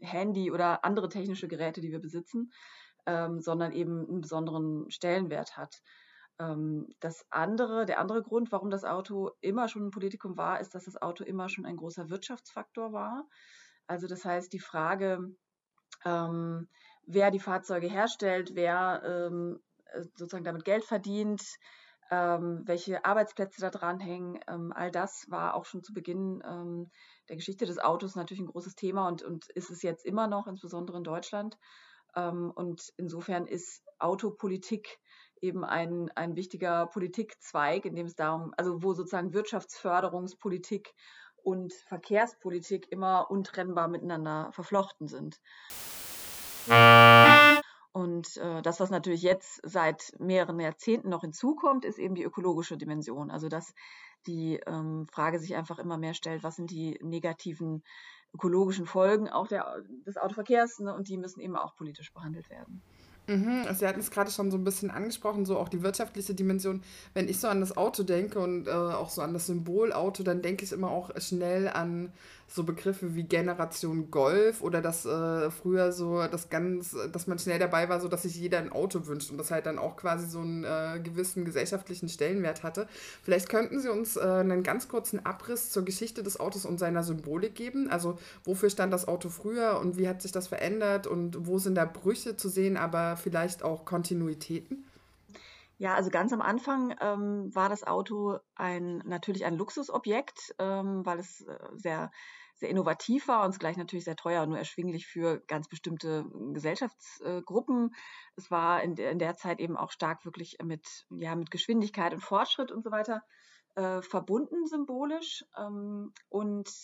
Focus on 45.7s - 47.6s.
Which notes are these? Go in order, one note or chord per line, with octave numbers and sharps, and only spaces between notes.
A#2
D4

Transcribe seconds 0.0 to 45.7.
Handy oder andere technische Geräte, die wir besitzen, ähm, sondern eben einen besonderen Stellenwert hat. Ähm, das andere, der andere Grund, warum das Auto immer schon ein Politikum war, ist, dass das Auto immer schon ein großer Wirtschaftsfaktor war. Also das heißt, die Frage, ähm, wer die Fahrzeuge herstellt, wer ähm, sozusagen damit Geld verdient, ähm, welche Arbeitsplätze da dranhängen, ähm, all das war auch schon zu Beginn ähm, der Geschichte des Autos natürlich ein großes Thema und, und ist es jetzt immer noch, insbesondere in Deutschland. Ähm, und insofern ist Autopolitik eben ein, ein wichtiger Politikzweig, in dem es darum, also wo sozusagen Wirtschaftsförderungspolitik und Verkehrspolitik immer untrennbar miteinander verflochten sind.